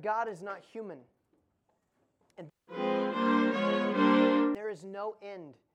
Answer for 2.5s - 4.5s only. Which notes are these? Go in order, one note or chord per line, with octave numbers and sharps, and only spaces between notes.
F3 G#3 C4 B4
G3 A#3 D4 C5
F3 G#3 B3 C#5
G3 A#3 D4 C5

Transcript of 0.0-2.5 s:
God is not human, and